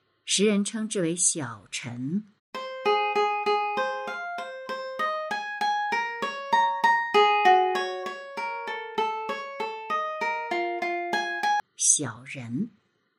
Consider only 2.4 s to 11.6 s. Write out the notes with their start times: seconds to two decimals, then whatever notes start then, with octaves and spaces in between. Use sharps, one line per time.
2.55 C5
2.86 G#4
3.16 G#4
3.46 G#4
3.77 C5
4.07 F5
4.38 C5
4.69 C5
4.99 D#5
5.31 G#5
5.61 G#5
5.92 A#4
6.22 C#5
6.53 A#5
6.84 A#5
7.14 G#4
7.45 F#4
7.75 C#5
8.06 C#5
8.37 A#4
8.67 A4
8.98 A4
9.29 C#5
9.60 A4
9.90 D#5
10.21 A#4
10.51 F4
10.82 F4
11.13 G#5
11.43 G#5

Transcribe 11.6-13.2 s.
小人。